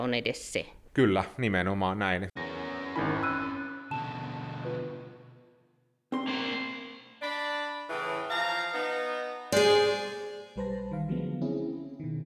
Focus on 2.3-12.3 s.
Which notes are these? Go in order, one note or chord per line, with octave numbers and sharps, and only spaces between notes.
E2 C#4 A#4 A#6
G#1 D#3 E4 G#5 B5
B5 E6 F#6 D#7
B2 D3 A5 E7
F4 B4
C4 C6
A#3 C5
D4 B5
A2 C#3 E3
F3 F5 A#5
B3 D#4
G#3 G#4 C5 D5
B1 G3 B4 C5 A5 A#6
D#3 F5
D3 F3 F#3 G#3 A3 B3
C4 C#4 E4 G#4
B2 D#3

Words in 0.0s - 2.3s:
on edes se. Kyllä, nimenomaan näin.